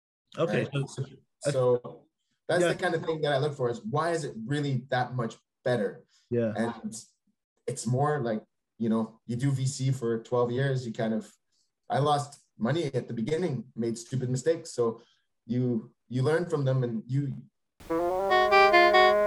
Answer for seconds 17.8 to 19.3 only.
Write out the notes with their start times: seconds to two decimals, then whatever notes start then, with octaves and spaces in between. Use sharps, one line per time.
17.90 E3
17.99 F3
18.10 F#3
18.19 G3
18.30 G#3 F#4
18.52 G4
18.73 F4
18.94 F#4